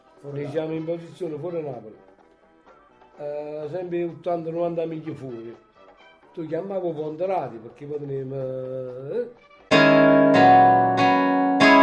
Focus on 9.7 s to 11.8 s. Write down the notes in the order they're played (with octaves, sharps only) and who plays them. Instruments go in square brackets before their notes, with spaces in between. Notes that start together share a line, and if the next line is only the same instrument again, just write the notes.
[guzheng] D#3 G#3 C#4 E4 A#4
A#2 F#3 C#4 F#4 B4
F#3 C#4 F#4 B4
G#3 C#4 E4 G#4 C#5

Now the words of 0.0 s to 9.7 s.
diciamo in posizione fuori Napoli, uh, sempre 80-90 miglia fuori. Tu chiamavi Ponderati perché potevo... Eh,